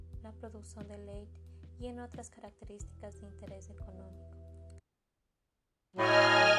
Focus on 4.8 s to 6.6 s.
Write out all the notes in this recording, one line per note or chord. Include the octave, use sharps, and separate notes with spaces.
A2 F#3 D#5 G#5 F6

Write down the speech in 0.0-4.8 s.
na produção de leite e em outras características de interesse econômico.